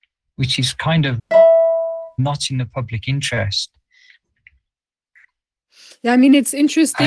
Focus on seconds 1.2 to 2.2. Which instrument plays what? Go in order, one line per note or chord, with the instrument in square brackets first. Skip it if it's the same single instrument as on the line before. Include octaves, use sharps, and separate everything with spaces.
[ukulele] E5 B5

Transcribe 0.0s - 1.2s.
which is kind of